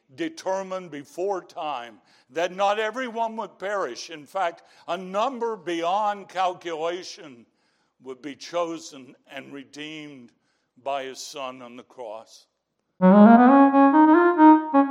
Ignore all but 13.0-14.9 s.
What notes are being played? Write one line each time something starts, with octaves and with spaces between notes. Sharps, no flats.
F#3
G#3
A#3
B3
C#4
C#4
D#4
D#4
F4
D#4
C#4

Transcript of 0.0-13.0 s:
determined before time that not everyone would perish. In fact, a number beyond calculation would be chosen and redeemed by his son on the cross.